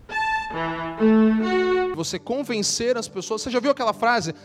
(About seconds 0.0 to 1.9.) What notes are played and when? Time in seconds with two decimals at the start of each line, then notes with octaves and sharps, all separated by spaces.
0.11 A5
0.54 E3
0.97 A3
1.44 F#4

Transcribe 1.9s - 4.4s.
você convencer as pessoas. Você já viu aquela frase?